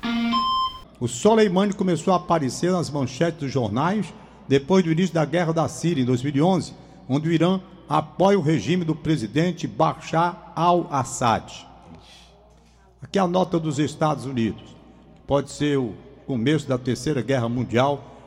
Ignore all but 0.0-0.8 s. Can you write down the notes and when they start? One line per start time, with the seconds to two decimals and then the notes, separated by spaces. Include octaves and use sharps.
0.04 A#3
0.33 C6